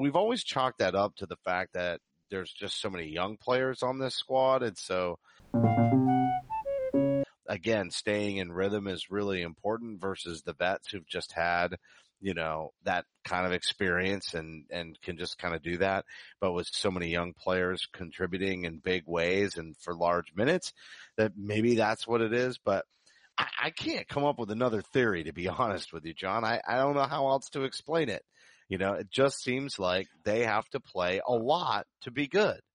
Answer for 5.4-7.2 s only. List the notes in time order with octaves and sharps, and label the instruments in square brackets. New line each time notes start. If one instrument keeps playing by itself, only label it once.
[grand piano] A#2
[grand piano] A2 [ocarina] F5
[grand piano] A#2
C3
[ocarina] F#5
A5
C#5
C5
[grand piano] C#3 [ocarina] C#5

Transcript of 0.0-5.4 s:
we've always chalked that up to the fact that there's just so many young players on this squad. And so